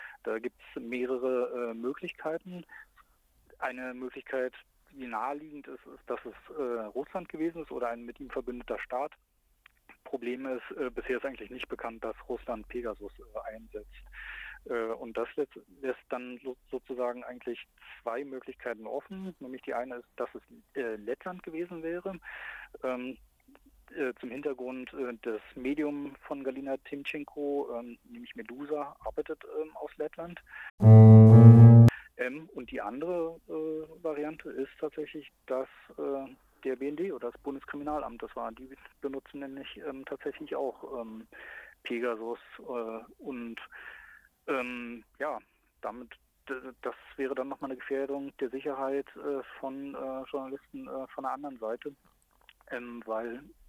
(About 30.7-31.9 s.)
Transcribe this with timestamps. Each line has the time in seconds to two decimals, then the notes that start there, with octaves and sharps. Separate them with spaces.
30.81 A2
31.28 A#2